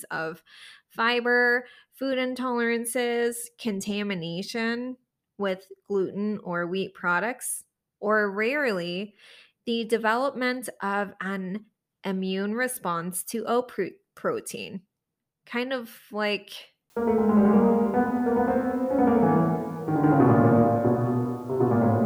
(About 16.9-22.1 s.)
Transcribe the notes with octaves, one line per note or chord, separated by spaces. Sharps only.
A#3
A3
G#3
G#3
G3
G#3
A#3
B3
A#3
B3
C4
C#4
B3
A#3
A3
E3
D#3
D3
D#3
C#3
B2
A#2
A2
A#2
B2
C3
B2
A#2
A2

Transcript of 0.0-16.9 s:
of fiber, food intolerances, contamination, with gluten or wheat products, or rarely, the development of an immune response to oat protein, kind of like